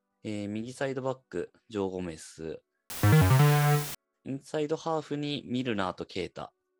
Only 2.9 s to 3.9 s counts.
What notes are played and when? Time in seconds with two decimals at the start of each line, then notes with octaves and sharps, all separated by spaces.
3.03 G#2
3.12 D#3
3.21 F#2
3.30 C3
3.39 D3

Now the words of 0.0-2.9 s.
えー右サイドバック、ジョー・ゴメス、